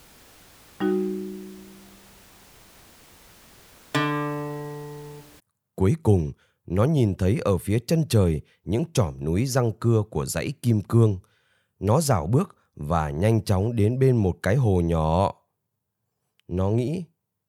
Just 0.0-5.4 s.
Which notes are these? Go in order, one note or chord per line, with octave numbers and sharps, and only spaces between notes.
G3 D#4 F#4
D3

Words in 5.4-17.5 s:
Cuối cùng, nó nhìn thấy ở phía chân trời những chỏm núi răng cưa của dãy kim cương. Nó dạo bước và nhanh chóng đến bên một cái hồ nhỏ. Nó nghĩ,